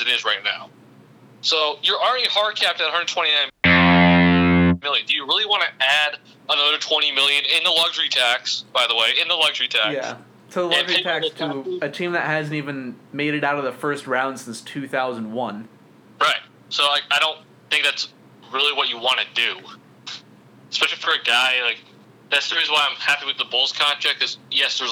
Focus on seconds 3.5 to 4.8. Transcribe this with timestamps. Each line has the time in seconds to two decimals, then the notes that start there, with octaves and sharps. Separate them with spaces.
3.65 F2